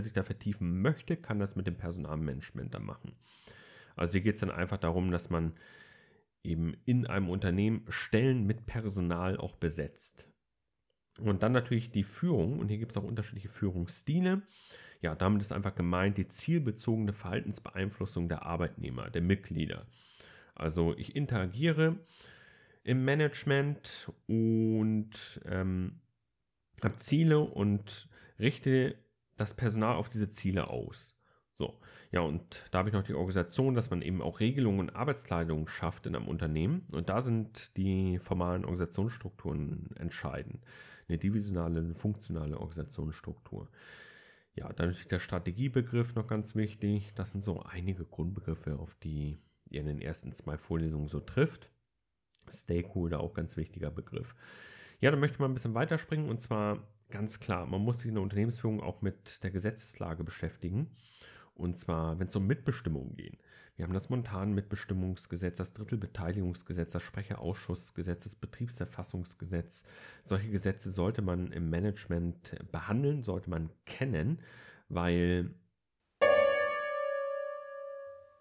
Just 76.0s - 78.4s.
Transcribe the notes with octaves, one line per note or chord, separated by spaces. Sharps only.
C#5 D5 C#7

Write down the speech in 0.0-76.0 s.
sich da vertiefen möchte, kann das mit dem Personalmanagement dann machen. Also hier geht es dann einfach darum, dass man eben in einem Unternehmen Stellen mit Personal auch besetzt. Und dann natürlich die Führung, und hier gibt es auch unterschiedliche Führungsstile. Ja, damit ist einfach gemeint die zielbezogene Verhaltensbeeinflussung der Arbeitnehmer, der Mitglieder. Also ich interagiere im Management und ähm, habe Ziele und richte das Personal auf diese Ziele aus. So, ja, und da habe ich noch die Organisation, dass man eben auch Regelungen und Arbeitskleidung schafft in einem Unternehmen. Und da sind die formalen Organisationsstrukturen entscheidend. Eine divisionale, eine funktionale Organisationsstruktur. Ja, dann natürlich der Strategiebegriff noch ganz wichtig. Das sind so einige Grundbegriffe, auf die ihr in den ersten zwei Vorlesungen so trifft. Stakeholder auch ganz wichtiger Begriff. Ja, dann möchte man ein bisschen weiterspringen und zwar ganz klar, man muss sich in der Unternehmensführung auch mit der Gesetzeslage beschäftigen. Und zwar, wenn es um Mitbestimmung geht. Wir haben das Montanmitbestimmungsgesetz, das Drittelbeteiligungsgesetz, das Sprecherausschussgesetz, das Betriebserfassungsgesetz. Solche Gesetze sollte man im Management behandeln, sollte man kennen, weil